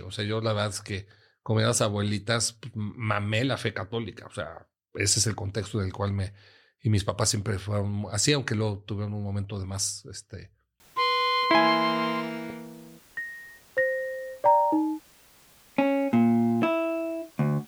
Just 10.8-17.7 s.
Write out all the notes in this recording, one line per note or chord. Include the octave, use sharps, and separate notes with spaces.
B4 C6
E3 A#3 E4 G#5
A#6
C5 A#6
D5 G5 A#5
D#4
C#4
A#2
E4
D2